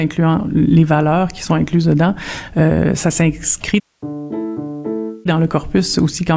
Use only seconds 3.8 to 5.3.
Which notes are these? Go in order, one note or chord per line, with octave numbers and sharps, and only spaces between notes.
D3
A3 E4 A4
D3
A3 E4 A4